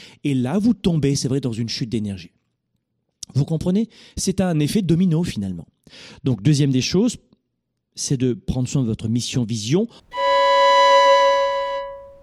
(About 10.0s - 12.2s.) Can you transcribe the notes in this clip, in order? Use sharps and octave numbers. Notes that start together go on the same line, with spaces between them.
C#5 B5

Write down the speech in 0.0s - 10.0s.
Et là, vous tombez, c'est vrai, dans une chute d'énergie. Vous comprenez? C'est un effet domino finalement. Donc deuxième des choses, c'est de prendre soin de votre mission, vision.